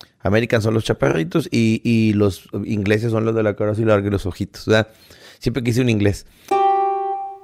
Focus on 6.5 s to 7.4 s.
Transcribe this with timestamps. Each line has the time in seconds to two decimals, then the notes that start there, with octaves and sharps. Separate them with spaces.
6.51 F#4 G4 G5